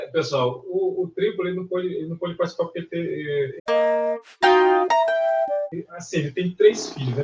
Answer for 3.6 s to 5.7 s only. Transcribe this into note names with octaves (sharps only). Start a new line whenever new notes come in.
A#3 D#5
D#4 F4 F#4 G5
E5 A#5
G5
D5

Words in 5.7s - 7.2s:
ele- assim, ele tem três filhos, né?